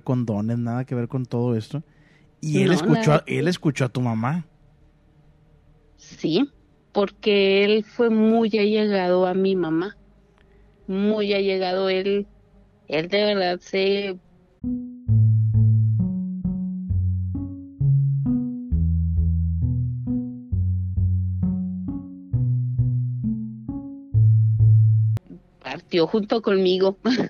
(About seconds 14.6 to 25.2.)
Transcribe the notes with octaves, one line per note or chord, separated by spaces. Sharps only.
B3
A2
A2
F#3
F#3
F#2
C#4
C#3
B3
E2
E2
B2
B3
F#2
F#2
F#3
C#4
B2
B2
A3
C#4
A2
A2